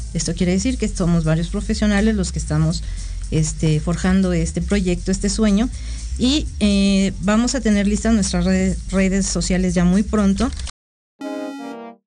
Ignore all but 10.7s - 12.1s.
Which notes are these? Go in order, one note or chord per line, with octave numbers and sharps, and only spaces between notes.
G#3 C4 C#4 D#4
E3 G3 A#3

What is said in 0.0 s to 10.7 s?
Esto quiere decir que somos varios profesionales los que estamos este, forjando este proyecto, este sueño. Y eh, vamos a tener listas nuestras redes, sociales ya muy pronto.